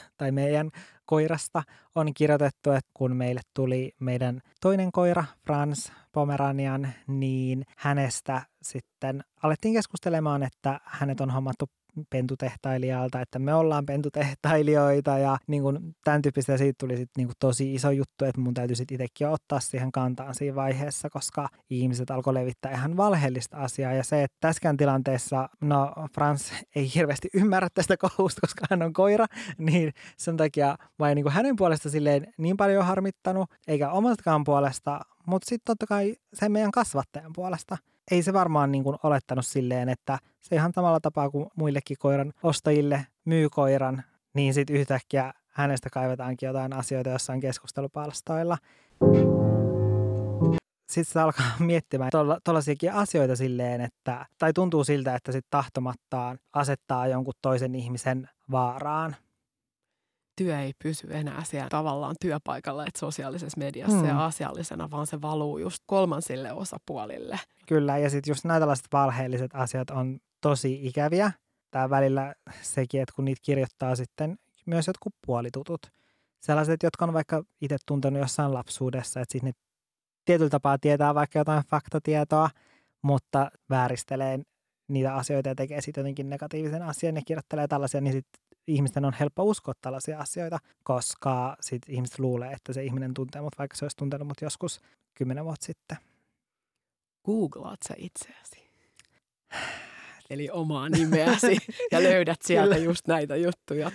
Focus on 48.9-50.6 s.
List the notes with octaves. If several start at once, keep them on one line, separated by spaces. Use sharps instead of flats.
F#2 A2 D#3 G#3 C4
A2
G#2
C#3 E3 G3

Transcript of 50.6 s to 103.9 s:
Sitten se alkaa miettimään tuollaisiakin asioita silleen, että, tai tuntuu siltä, että sitten tahtomattaan asettaa jonkun toisen ihmisen vaaraan– työ ei pysy enää siellä tavallaan työpaikalla, että sosiaalisessa mediassa hmm. ja asiallisena, vaan se valuu just kolmansille osapuolille. Kyllä, ja sitten just näitä tällaiset valheelliset asiat on tosi ikäviä. Tämä välillä sekin, että kun niitä kirjoittaa sitten myös jotkut puolitutut. Sellaiset, jotka on vaikka itse tuntenut jossain lapsuudessa, että sitten ne tietyllä tapaa tietää vaikka jotain faktatietoa, mutta vääristelee niitä asioita ja tekee sitten jotenkin negatiivisen asian ja kirjoittelee tällaisia, niin sitten ihmisten on helppo uskoa tällaisia asioita, koska sit ihmiset luulee, että se ihminen tuntee mut, vaikka se olisi tuntenut mut joskus kymmenen vuotta sitten. Googlaat sä itseäsi? Eli omaa nimeäsi ja löydät sieltä just näitä juttuja?